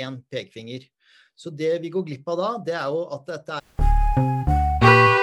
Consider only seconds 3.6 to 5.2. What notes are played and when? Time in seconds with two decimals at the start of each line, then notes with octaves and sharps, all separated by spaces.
3.79 D1 G#5
4.17 C3
4.47 D2 F#5
4.82 A#2 G4 B4 C#6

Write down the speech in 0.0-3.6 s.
én pekefinger. Så det vi går glipp av da, det er jo at dette